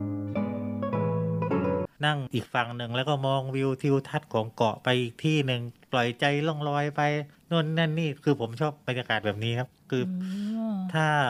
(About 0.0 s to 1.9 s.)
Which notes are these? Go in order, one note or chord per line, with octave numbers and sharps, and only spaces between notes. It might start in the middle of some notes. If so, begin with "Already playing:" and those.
Already playing: G#2 G#3 D4
G#2 G#3 B3 D5
C#5
A2 E3 G#3 B4
B4
F#2 D3 F#3 C#4 A4
B4